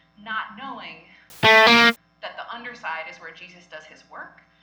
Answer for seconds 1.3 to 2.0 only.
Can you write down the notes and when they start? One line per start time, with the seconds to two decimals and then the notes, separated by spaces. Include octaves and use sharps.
1.45 A3
1.67 A#3